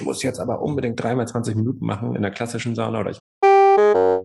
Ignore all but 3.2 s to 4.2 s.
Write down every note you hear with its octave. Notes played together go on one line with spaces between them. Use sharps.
G4
G#3
F#2